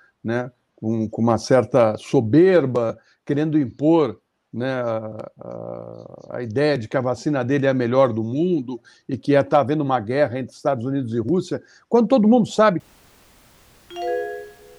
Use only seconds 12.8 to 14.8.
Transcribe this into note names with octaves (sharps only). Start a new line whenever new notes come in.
F4
F5
B4
G#4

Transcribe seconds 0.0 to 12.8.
né? com, com uma certa soberba, querendo impor né, a, a, a, ideia de que a vacina dele é a melhor do mundo e que está havendo uma guerra entre Estados Unidos e Rússia, quando todo mundo sabe